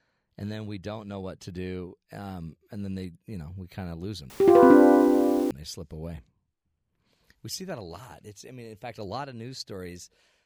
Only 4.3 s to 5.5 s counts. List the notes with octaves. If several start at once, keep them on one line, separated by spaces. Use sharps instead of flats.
G4
F4
B4
C4
D4